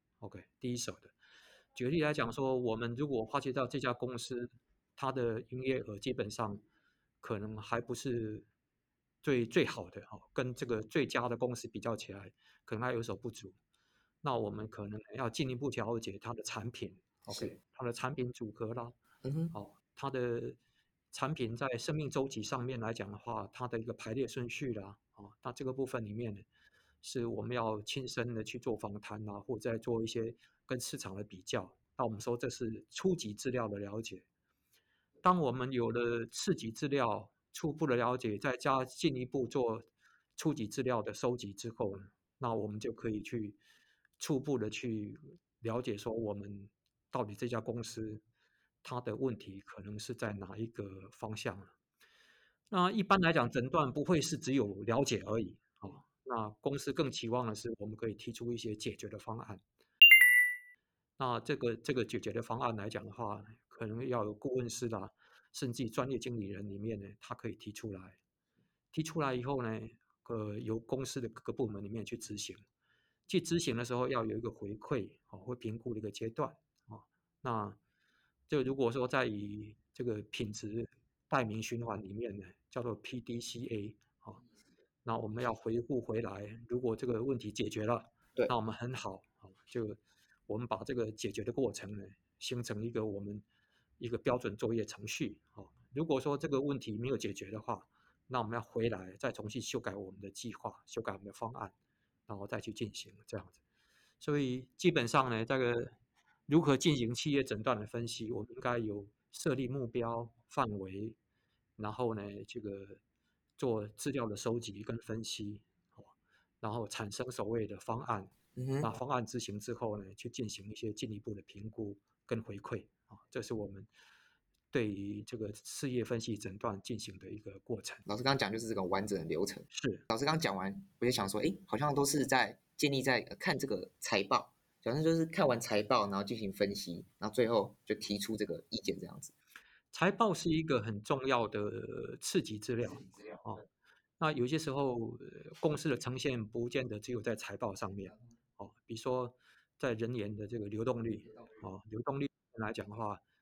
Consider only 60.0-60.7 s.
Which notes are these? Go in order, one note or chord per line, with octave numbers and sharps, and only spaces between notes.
F7
C7
B6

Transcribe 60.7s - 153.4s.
那这个这个解决的方案来讲的话，可能要有顾问师啦，甚至专业经理人里面呢，他可以提出来。提出来以后呢，呃，由公司的各个部门里面去执行。去执行的时候要有一个回馈哦，会评估的一个阶段啊。那就如果说在以这个品质。代名循环里面呢，叫做 PDCA 啊，那我们要回顾回来，如果这个问题解决了，对，那我们很好啊，就我们把这个解决的过程呢，形成一个我们一个标准作业程序啊。如果说这个问题没有解决的话，那我们要回来再重新修改我们的计划，修改我们的方案，然后再去进行这样子。所以基本上呢，这个如何进行企业诊断的分析，我们应该有设立目标范围。然后呢，这个做资料的收集跟分析，哦，然后产生所谓的方案，那方案执行之后呢，去进行一些进一步的评估跟回馈，啊，这是我们对于这个事业分析诊断进行的一个过程。老师刚刚讲就是这个完整的流程。是，老师刚刚讲完，我就想说，哎，好像都是在建立在看这个财报，好像就是看完财报，然后进行分析，然后最后就提出这个意见这样子。财报是一个很重要的刺激资料啊。那有些时候公司的呈现不见得只有在财报上面哦，比如说在人员的这个流动率啊，流动率来讲的话，